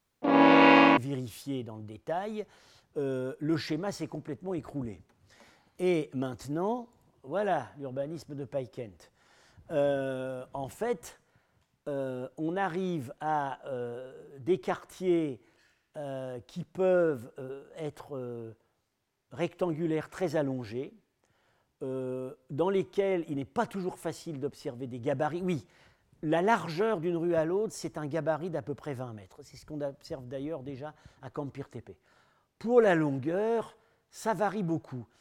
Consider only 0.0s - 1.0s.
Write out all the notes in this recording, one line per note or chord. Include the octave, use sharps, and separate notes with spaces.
G2 E3 A#3 C#4